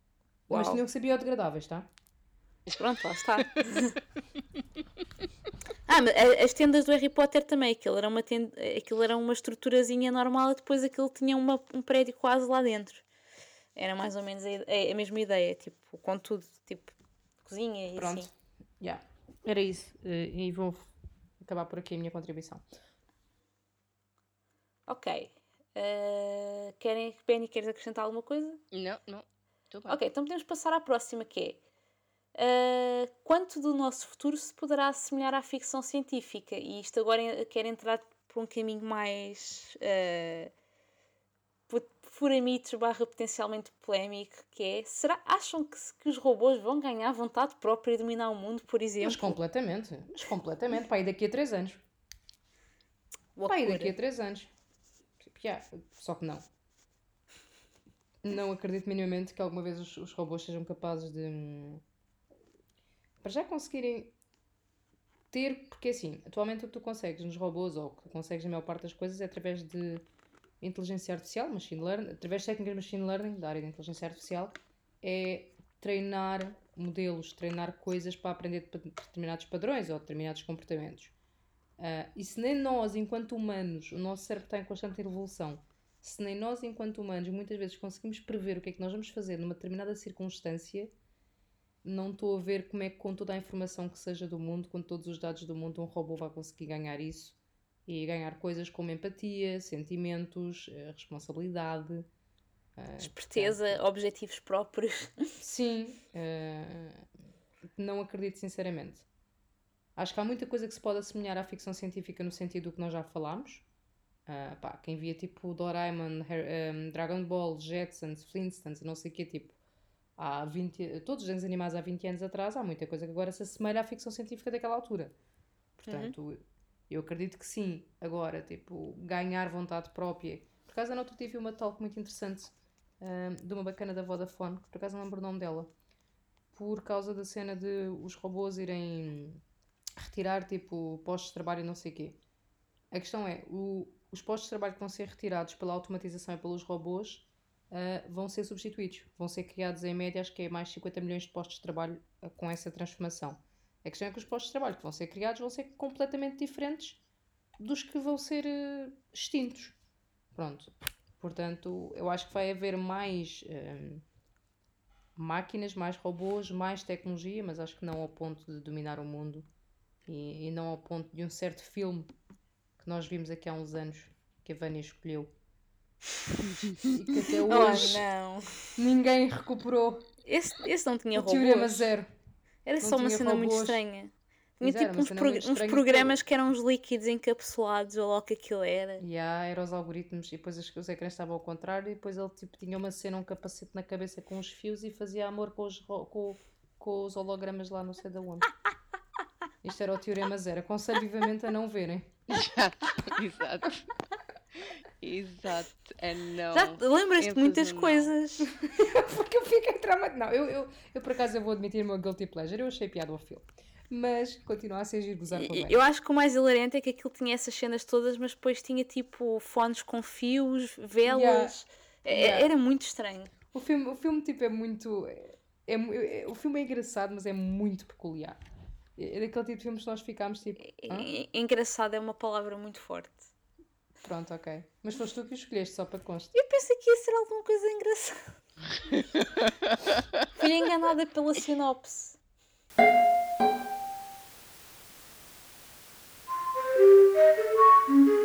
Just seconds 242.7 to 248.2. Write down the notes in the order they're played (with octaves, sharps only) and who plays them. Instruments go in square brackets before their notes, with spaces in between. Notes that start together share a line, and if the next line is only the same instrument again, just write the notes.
[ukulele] F5
G5
[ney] C6
C5
G4
D#5
A4
C#6
C#4
G#4